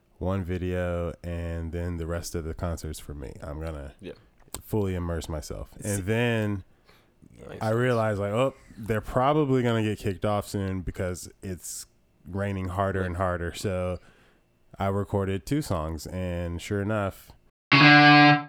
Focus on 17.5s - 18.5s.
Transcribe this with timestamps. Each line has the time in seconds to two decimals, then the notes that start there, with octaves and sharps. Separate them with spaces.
17.73 C#3
17.81 D3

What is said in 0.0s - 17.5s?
one video and then the rest of the concerts for me. I'm going to Yeah. fully immerse myself. And then Nice. I realized, like, oh, they're probably going to get kicked off soon because it's raining harder and harder. So I recorded two songs. And sure enough,